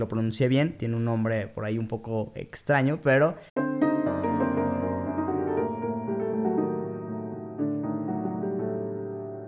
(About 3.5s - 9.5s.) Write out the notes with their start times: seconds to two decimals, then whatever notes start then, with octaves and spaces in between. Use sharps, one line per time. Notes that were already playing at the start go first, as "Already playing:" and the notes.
3.56 D3 C4 C5
3.81 D3 D#4 D#5
4.06 F#2 D4 D5
4.23 A#3 A#4
4.32 D3
4.40 C4 C5
4.56 F#2 A#3 A#4
4.82 F#2
5.06 F#2
5.18 D#4
5.28 D3 F#4
5.38 G4
5.47 A4
5.57 A2 A#3 A#4
5.82 A2 A#3 A#4
6.07 A2 G3 G4
6.20 A3 A4
6.32 A2 A3 A4
6.45 F#3 F#4
6.58 A2 D#3 D#4
6.83 A2
7.07 A2
7.33 A2
7.58 A2 D3 D4
7.83 A2 D#3 D#4
8.08 A2 F#3 F#4
8.25 F#3 F#4
8.33 A2
8.42 G3 G4
8.59 A2 A3 A4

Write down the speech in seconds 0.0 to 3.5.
lo pronuncié bien, tiene un nombre por ahí un poco extraño, pero